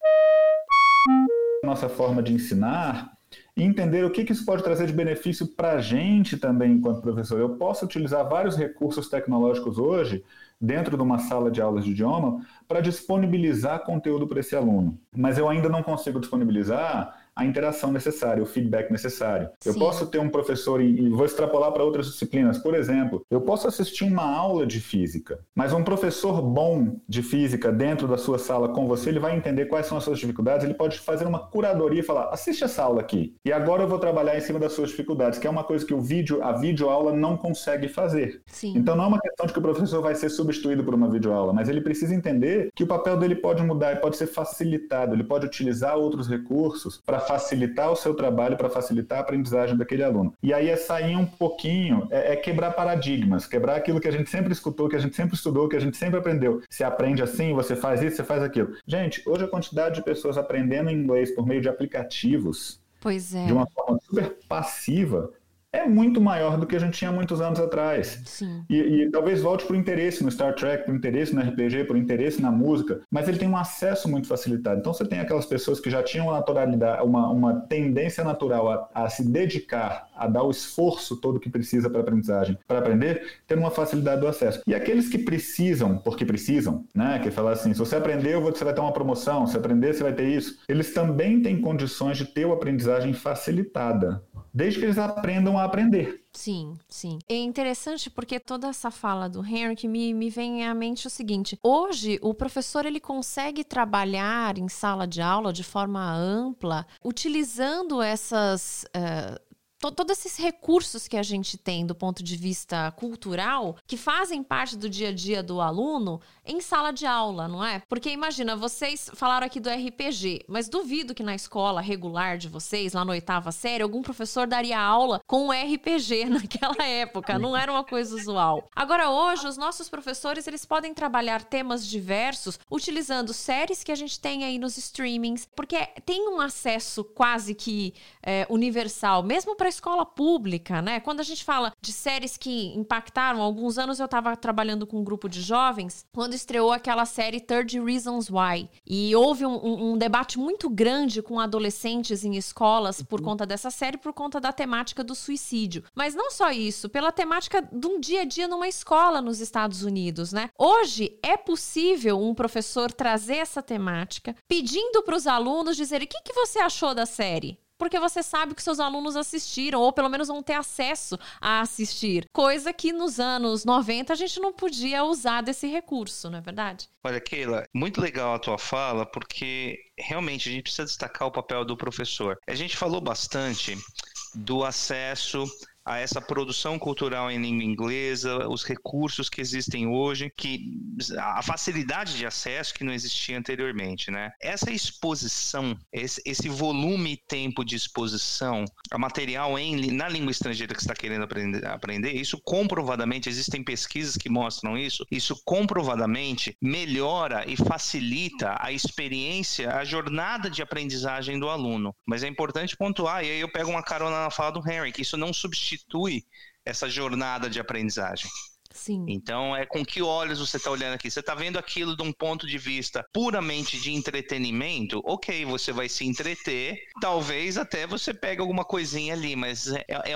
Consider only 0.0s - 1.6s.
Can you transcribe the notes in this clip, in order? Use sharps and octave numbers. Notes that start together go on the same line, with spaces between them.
D#5
C#6
C4
A#4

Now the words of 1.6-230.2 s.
nossa forma de ensinar e entender o que, que isso pode trazer de benefício para a gente também enquanto professor. Eu posso utilizar vários recursos tecnológicos hoje dentro de uma sala de aulas de idioma para disponibilizar conteúdo para esse aluno. Mas eu ainda não consigo disponibilizar a interação necessária, o feedback necessário. Eu Sim. posso ter um professor e, e vou extrapolar para outras disciplinas. Por exemplo, eu posso assistir uma aula de física, mas um professor bom de física dentro da sua sala com você, ele vai entender quais são as suas dificuldades, ele pode fazer uma curadoria e falar: assiste essa aula aqui. E agora eu vou trabalhar em cima das suas dificuldades, que é uma coisa que o vídeo, a videoaula não consegue fazer. Sim. Então não é uma questão de que o professor vai ser substituído por uma videoaula, mas ele precisa entender que o papel dele pode mudar e pode ser facilitado, ele pode utilizar outros recursos para facilitar o seu trabalho, para facilitar a aprendizagem daquele aluno. E aí é sair um pouquinho, é, é quebrar paradigmas, quebrar aquilo que a gente sempre escutou, que a gente sempre estudou, que a gente sempre aprendeu. Você aprende assim, você faz isso, você faz aquilo. Gente, hoje a quantidade de pessoas aprendendo inglês por meio de aplicativos Pois é. de uma forma super passiva é muito maior do que a gente tinha muitos anos atrás. Sim. E, e talvez volte por interesse no Star Trek, por interesse no RPG, por interesse na música, mas ele tem um acesso muito facilitado. Então você tem aquelas pessoas que já tinham uma naturalidade, uma, uma tendência natural a, a se dedicar, a dar o esforço todo que precisa para a aprendizagem, para aprender, tendo uma facilidade do acesso. E aqueles que precisam, porque precisam, né? Que falar assim, se você aprendeu, você vai ter uma promoção, se aprender, você vai ter isso. Eles também têm condições de ter a aprendizagem facilitada, desde que eles aprendam a aprender. Sim, sim. É interessante porque toda essa fala do Henry me, me vem à mente o seguinte: hoje o professor ele consegue trabalhar em sala de aula de forma ampla, utilizando essas. eh, to- Todos esses recursos que a gente tem do ponto de vista cultural, que fazem parte do dia a dia do aluno em sala de aula, não é? Porque imagina, vocês falaram aqui do RPG, mas duvido que na escola regular de vocês, lá na oitava série, algum professor daria aula com o RPG naquela época. Não era uma coisa usual. Agora, hoje, os nossos professores eles podem trabalhar temas diversos utilizando séries que a gente tem aí nos streamings, porque tem um acesso quase que é, universal, mesmo para escola pública, né? Quando a gente fala de séries que impactaram, alguns anos eu estava trabalhando com um grupo de jovens quando estreou aquela série 30 Reasons Why. E houve um, um- um debate muito grande com adolescentes em escolas por conta dessa série, por conta da temática do suicídio. Mas não só isso, pela temática de um dia a dia numa escola nos Estados Unidos, né? Hoje é possível um professor trazer essa temática, pedindo para os alunos dizerem o que, que você achou da série. Porque você sabe que seus alunos assistiram, ou pelo menos vão ter acesso a assistir. Coisa que nos anos 90 a gente não podia usar desse recurso, não é verdade? Olha, Keila, muito legal a tua fala, porque realmente a gente precisa destacar o papel do professor. A gente falou bastante do acesso a essa produção cultural em língua inglesa, os recursos que existem hoje, que a facilidade de acesso que não existia anteriormente, né? Essa exposição, esse, esse volume e tempo de exposição a material em, na língua estrangeira que está querendo aprender, aprender, isso comprovadamente, existem pesquisas que mostram isso, isso comprovadamente melhora e facilita a experiência, a jornada de aprendizagem do aluno. Mas é importante pontuar, e aí eu pego uma carona na fala do Henry, que isso não substitui essa jornada de aprendizagem. Sim. Então, é com que olhos você está olhando aqui? Você está vendo aquilo de um ponto de vista puramente de entretenimento? Ok, você vai se entreter, talvez até você pegue alguma coisinha ali, mas é, é